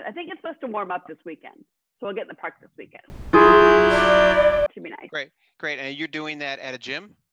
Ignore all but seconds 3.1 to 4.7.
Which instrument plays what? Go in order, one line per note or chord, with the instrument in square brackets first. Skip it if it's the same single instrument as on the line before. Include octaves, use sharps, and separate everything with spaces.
[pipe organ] F#3 E4 G6 [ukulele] F4 G#4
[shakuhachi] D5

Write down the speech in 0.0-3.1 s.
I think it's supposed to warm up this weekend. So I'll get in the park this weekend.